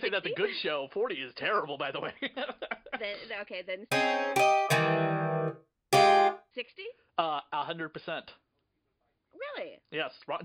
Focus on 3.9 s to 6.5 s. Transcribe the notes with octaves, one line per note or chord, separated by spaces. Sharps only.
C4 C#4 D#4 G#4
G4 D#5
D#3 E3 G3
G#3 F4 G4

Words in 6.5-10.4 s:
60? uh, 100%. Really? Yes, Rotten